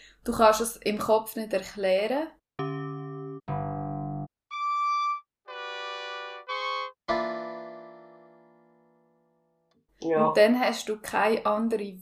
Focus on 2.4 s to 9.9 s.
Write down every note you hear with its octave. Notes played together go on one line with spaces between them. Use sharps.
D3 C#4 G4 D6
G1
D6
F#4 G4 B4 D5
G#4 C5 C#6
E3 A#3 D4 E4 F4 B4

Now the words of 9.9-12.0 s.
Ja. Und dann hast du keine andere